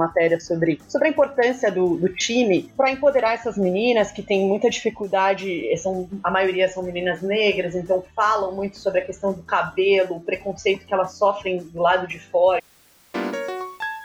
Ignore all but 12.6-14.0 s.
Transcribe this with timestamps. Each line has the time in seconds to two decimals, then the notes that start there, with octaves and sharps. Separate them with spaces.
13.14 G3 A#3 B3 D4 E4 F4
13.33 A#4 C#5
13.48 F#4
13.61 C#6
13.80 A5 G#6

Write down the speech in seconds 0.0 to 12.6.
matéria sobre, sobre a importância do, do time para empoderar essas meninas que têm muita dificuldade, são, a maioria são meninas negras, então falam muito sobre a questão do cabelo, o preconceito que elas sofrem do lado de fora.